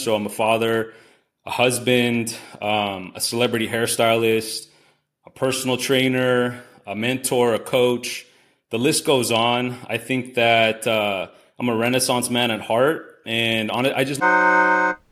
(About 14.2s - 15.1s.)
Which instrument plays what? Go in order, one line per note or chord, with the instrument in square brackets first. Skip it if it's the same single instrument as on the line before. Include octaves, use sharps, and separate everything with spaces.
[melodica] F#3 D#4 C5 F#5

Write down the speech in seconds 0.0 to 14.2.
So, I'm a father, a husband, um, a celebrity hairstylist personal trainer, a mentor, a coach. The list goes on. I think that uh, I'm a Renaissance man at heart, and on it, I just